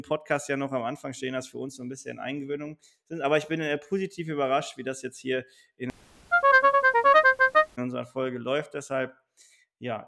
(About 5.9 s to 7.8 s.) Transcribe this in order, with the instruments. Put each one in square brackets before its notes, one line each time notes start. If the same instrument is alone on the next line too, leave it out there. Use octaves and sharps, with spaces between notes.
[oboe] F5
C#5
C5
C#5
C#5
C5
A#4
C#5
D#5
C5
C5
D#5